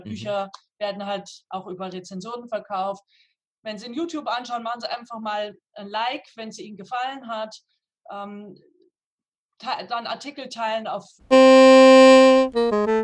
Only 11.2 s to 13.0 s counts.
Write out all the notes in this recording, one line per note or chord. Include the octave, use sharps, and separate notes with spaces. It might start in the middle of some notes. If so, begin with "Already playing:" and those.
C4
A#3
G#3
A3